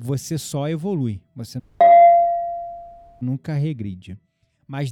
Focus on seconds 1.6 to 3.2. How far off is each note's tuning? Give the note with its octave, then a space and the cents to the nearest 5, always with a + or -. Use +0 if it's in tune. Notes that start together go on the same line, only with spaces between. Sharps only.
F5 -25